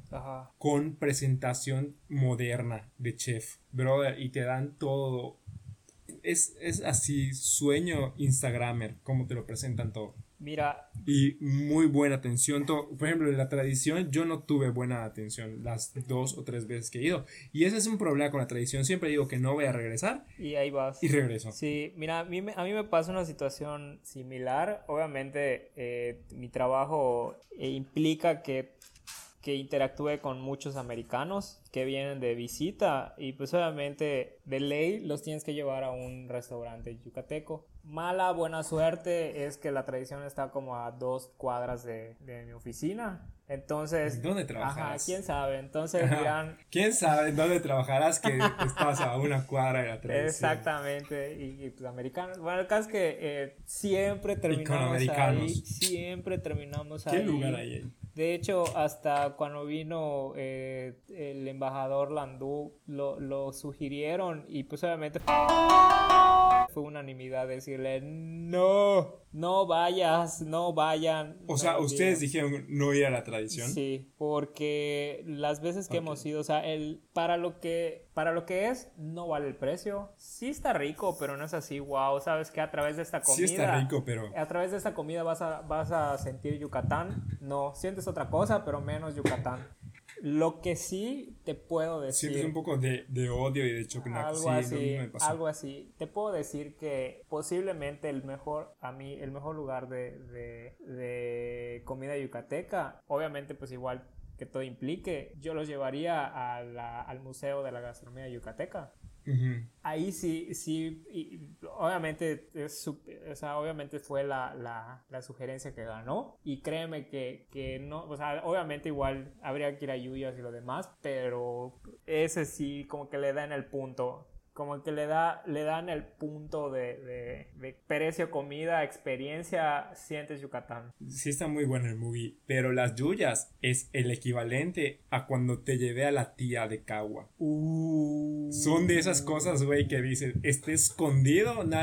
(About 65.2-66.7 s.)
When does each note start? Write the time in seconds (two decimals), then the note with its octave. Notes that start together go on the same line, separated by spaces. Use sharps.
65.27 B3 D4
65.49 E4
65.69 E3 F#4
65.90 G4
66.10 B3 F#4
66.51 B3